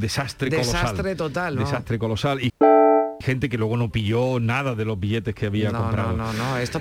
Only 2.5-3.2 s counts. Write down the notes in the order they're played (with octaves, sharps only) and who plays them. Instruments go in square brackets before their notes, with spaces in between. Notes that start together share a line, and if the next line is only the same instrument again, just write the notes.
[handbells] D4 A4 E5 G5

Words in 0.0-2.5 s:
desastre colosal. Desastre total, ¿no? Desastre colosal. Y